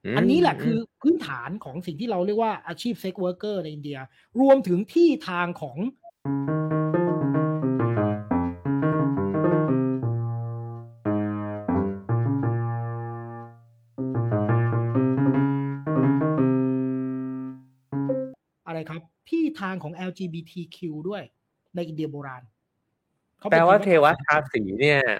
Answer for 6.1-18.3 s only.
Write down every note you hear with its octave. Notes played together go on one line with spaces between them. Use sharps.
C#3
D#3
D#3
F3
D#3
C#3
D#3
C3
A#2
G#2
F2
C#3
D#3
D#3
C#3
G2
D#3
F3
D#3
C3
A#2
G#2
F2
G2
A#2
C#3
A#2
C3
A#2
G#2
A#2
A#2
C3
C#3
C3
C#3
D#3
C3
C#3
D#3
C3
C#3
C4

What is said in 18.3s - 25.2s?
อะไรครับ ที่ทางของ LGBTQ ด้วยในอินเดียโบราณเขาแปลเป็นว่าเทวทาสีเนี่ย